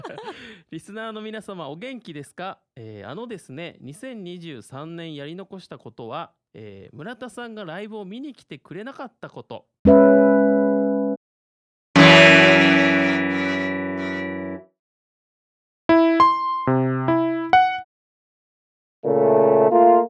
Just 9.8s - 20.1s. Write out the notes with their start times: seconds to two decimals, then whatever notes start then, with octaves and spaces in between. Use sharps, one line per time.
9.85 G#3 C#4 B4 E5
11.96 F#2 E3
15.89 E4
16.20 C6
16.67 C3
17.08 E4
17.53 F#5
19.04 A#2 C#3 A3
19.71 A3 A#3 F4